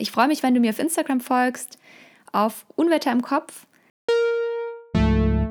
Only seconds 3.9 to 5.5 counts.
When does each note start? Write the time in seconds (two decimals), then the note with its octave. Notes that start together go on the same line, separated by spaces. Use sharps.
4.09 A#4
4.95 C#2 G#2 F3 A3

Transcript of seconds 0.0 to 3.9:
ich freue mich, wenn du mir auf Instagram folgst, auf Unwetter im Kopf.